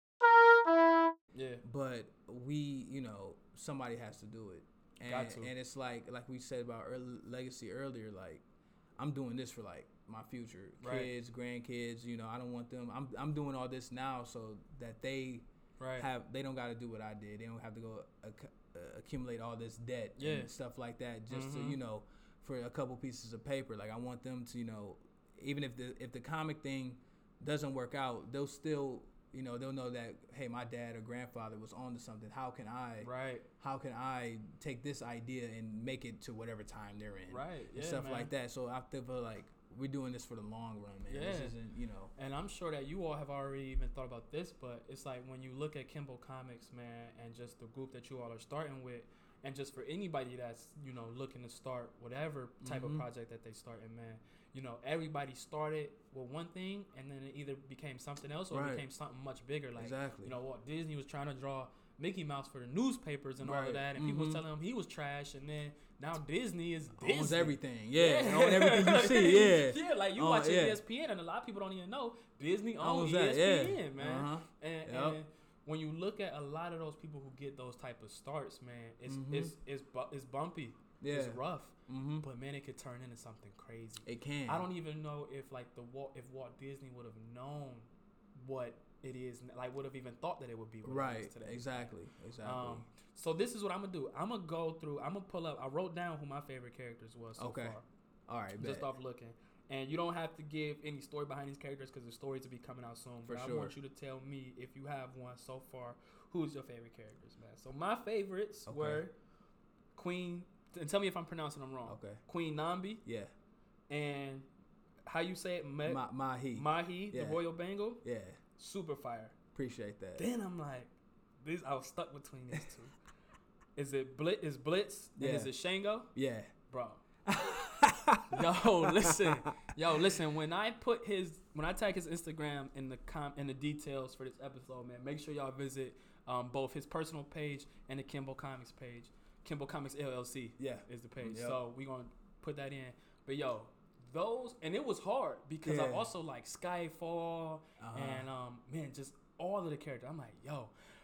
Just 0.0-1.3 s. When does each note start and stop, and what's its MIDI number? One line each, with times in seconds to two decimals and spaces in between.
0.23 0.59 70
0.67 1.06 64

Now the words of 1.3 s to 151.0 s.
Yeah. But we, you know, somebody has to do it. And, Got to. and it's like, like we said about early legacy earlier, like I'm doing this for like my future kids, grandkids. You know, I don't want them. I'm I'm doing all this now so that they right. have they don't got to do what I did. They don't have to go uh, accumulate all this debt yeah. and stuff like that just mm-hmm. to you know for a couple pieces of paper. Like I want them to you know even if the if the comic thing doesn't work out, they'll still you know they'll know that hey my dad or grandfather was on to something how can i right how can i take this idea and make it to whatever time they're in right and stuff man. like that so i feel like we're doing this for the long run man yeah. this isn't you know and i'm sure that you all have already even thought about this but it's like when you look at Kimble comics man and just the group that you all are starting with and just for anybody that's you know looking to start whatever type mm-hmm. of project that they start in man you know everybody started with one thing and then it either became something else or right. became something much bigger like exactly. you know what disney was trying to draw Mickey Mouse for the newspapers and right. all of that, and mm-hmm. people telling him he was trash, and then now Disney is Disney. owns everything. Yeah, yeah. owns everything you see. Yeah, yeah, like you oh, watch yeah. ESPN, and a lot of people don't even know Disney owns, owns ESPN, yeah. man. Uh-huh. And, yep. and when you look at a lot of those people who get those type of starts, man, it's mm-hmm. it's it's bu- it's bumpy. Yeah. It's rough, mm-hmm. but man, it could turn into something crazy. It can. I don't even know if like the Walt, if Walt Disney would have known what it is, like would have even thought that it would be right. today. Exactly. Exactly. Um, so this is what I'm gonna do. I'm gonna go through. I'm gonna pull up. I wrote down who my favorite characters was so okay. far. All right. Just bet. off looking. And you don't have to give any story behind these characters because the stories will be coming out soon. For but sure. I want you to tell me if you have one so far. Who's your favorite characters, man? So my favorites okay. were Queen. And tell me if I'm pronouncing them wrong. Okay. Queen Nambi. Yeah. And how you say it? Ma- Mahi. Mahi, yeah. the Royal Bengal. Yeah. Super fire. Appreciate that. Then I'm like, this. I was stuck between these two. is it Blitz? Is Blitz? Yeah. is it Shango? Yeah. Bro. yo, listen, yo, listen. When I put his, when I tag his Instagram in the com in the details for this episode, man, make sure y'all visit um, both his personal page and the Kimble Comics page. Kimble Comics LLC, yeah, is the page. Yep. So we gonna put that in. But yo, those and it was hard because yeah. I also like Skyfall uh-huh. and um man, just all of the characters. I'm like, yo,